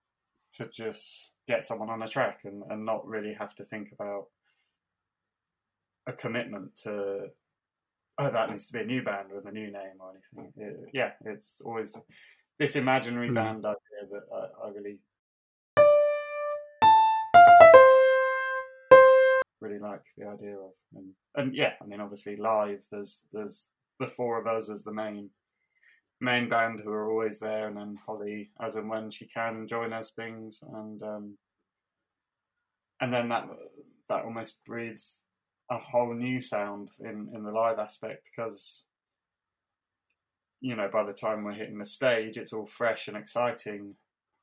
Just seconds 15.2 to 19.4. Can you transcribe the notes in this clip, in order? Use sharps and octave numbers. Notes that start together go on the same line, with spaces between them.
D5
A5
F5
F5
E5
C5
C5